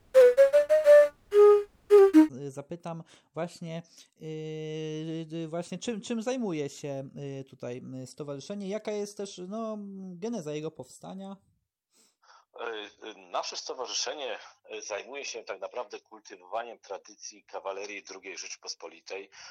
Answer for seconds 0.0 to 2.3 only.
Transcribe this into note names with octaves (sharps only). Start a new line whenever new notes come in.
C5
B4
C#5
D5
D#5
D5
G#4
G#4
G4
D#4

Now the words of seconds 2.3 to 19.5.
zapytam właśnie, właśnie czym, czym zajmuje się tutaj stowarzyszenie, jaka jest też no, geneza jego powstania? Nasze stowarzyszenie zajmuje się tak naprawdę kultywowaniem tradycji kawalerii II Rzeczypospolitej